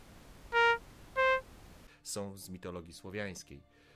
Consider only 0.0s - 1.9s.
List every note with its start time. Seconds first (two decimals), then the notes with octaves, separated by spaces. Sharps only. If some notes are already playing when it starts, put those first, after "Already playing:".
0.54 A#4
1.17 C5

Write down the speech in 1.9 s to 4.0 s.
są z mitologii słowiańskiej.